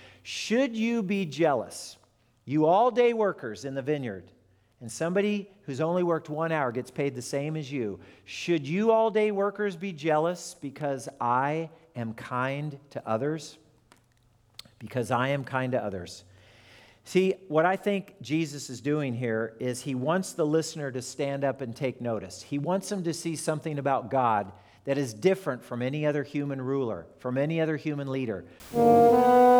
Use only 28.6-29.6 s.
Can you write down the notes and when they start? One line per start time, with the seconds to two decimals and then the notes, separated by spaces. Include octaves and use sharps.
28.72 G#1 G2 D3 A#3
29.09 B3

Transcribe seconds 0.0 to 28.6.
Should you be jealous, you all day workers in the vineyard, and somebody who's only worked one hour gets paid the same as you, should you all day workers be jealous because I am kind to others? Because I am kind to others. See, what I think Jesus is doing here is he wants the listener to stand up and take notice. He wants them to see something about God that is different from any other human ruler, from any other human leader.